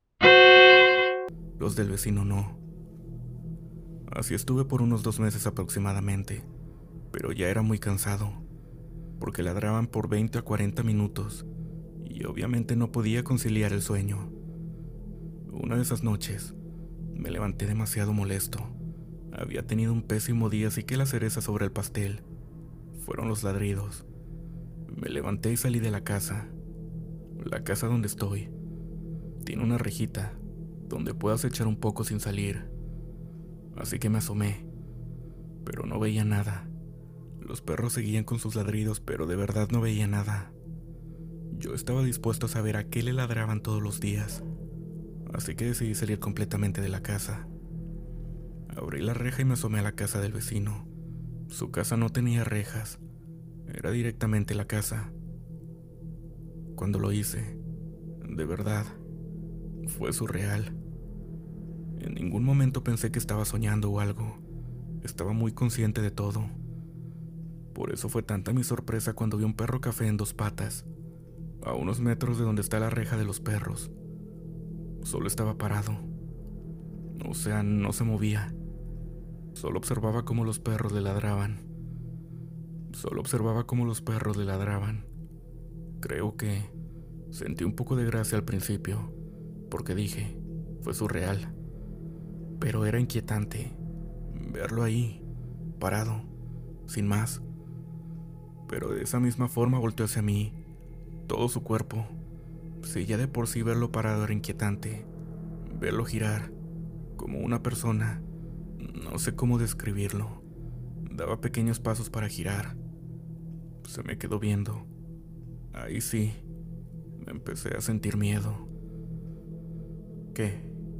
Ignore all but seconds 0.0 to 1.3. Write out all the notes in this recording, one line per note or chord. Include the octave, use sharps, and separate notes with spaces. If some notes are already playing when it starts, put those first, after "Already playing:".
F#4 C5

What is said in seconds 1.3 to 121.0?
los del vecino no. Así estuve por unos dos meses aproximadamente, pero ya era muy cansado porque ladraban por 20 a 40 minutos y obviamente no podía conciliar el sueño. Una de esas noches me levanté demasiado molesto. Había tenido un pésimo día, así que la cereza sobre el pastel fueron los ladridos. Me levanté y salí de la casa. La casa donde estoy tiene una rejita donde puedas echar un poco sin salir. Así que me asomé, pero no veía nada. Los perros seguían con sus ladridos, pero de verdad no veía nada. Yo estaba dispuesto a saber a qué le ladraban todos los días, así que decidí salir completamente de la casa. Abrí la reja y me asomé a la casa del vecino. Su casa no tenía rejas, era directamente la casa. Cuando lo hice, de verdad, fue surreal. En ningún momento pensé que estaba soñando o algo. Estaba muy consciente de todo. Por eso fue tanta mi sorpresa cuando vi un perro café en dos patas, a unos metros de donde está la reja de los perros. Solo estaba parado. O sea, no se movía. Solo observaba cómo los perros le ladraban. Solo observaba cómo los perros le ladraban. Creo que sentí un poco de gracia al principio, porque dije, fue surreal. Pero era inquietante verlo ahí, parado, sin más pero de esa misma forma volteó hacia mí, todo su cuerpo. Si ya de por sí verlo parado era inquietante, verlo girar, como una persona, no sé cómo describirlo. Daba pequeños pasos para girar. Se me quedó viendo. Ahí sí, me empecé a sentir miedo. ¿Qué?